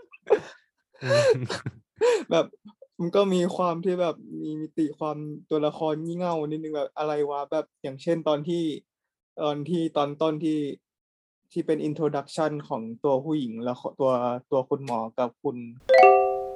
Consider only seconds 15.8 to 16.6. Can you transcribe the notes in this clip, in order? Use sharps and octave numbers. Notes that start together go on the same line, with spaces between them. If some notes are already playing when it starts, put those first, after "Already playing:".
G4 C5 E5 F#5